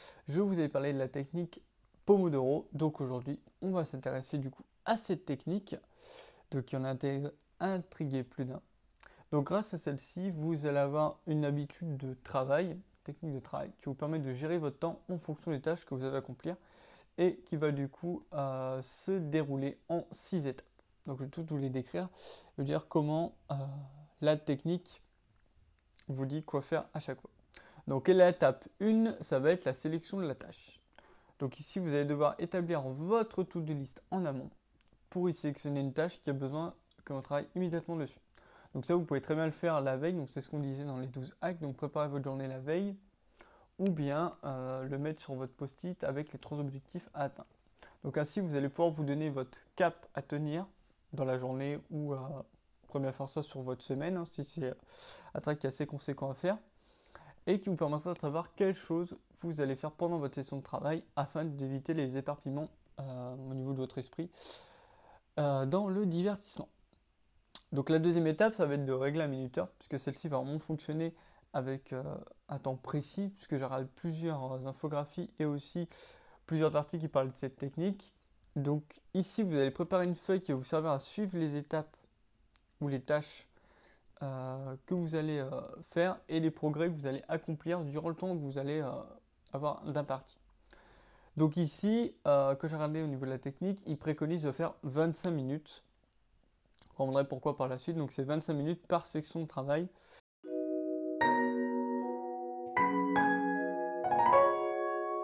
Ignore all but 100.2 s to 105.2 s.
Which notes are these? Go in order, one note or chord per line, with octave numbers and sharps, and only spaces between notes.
D#4 F#4 B4 D#5
B3 F#4 A#4 C#5 A#5 A#6
F4 B4 F#5
F#3 C#4 G#4 B4 B5 B6
G#5 G#6
F4 B4 D#5
F#5
G#5
A#5
B5
F4 G#4 C#5 D#5 F#5 C#6